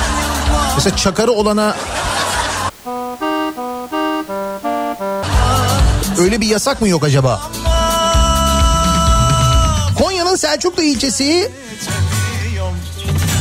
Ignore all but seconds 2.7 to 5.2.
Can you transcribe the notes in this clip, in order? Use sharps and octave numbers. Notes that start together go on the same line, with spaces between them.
B3
D#4 G4
B3
D#4 G4
G3
A#3 D4
G3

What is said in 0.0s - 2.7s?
Mesela çakarı olana